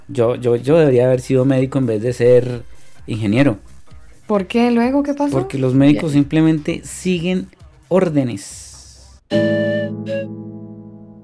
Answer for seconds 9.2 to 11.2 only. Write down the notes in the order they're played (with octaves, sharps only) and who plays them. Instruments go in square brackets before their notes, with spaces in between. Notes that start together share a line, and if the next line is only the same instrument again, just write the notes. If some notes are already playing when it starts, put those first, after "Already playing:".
[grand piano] A2 E3 G#3 [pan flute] D5
[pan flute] C#5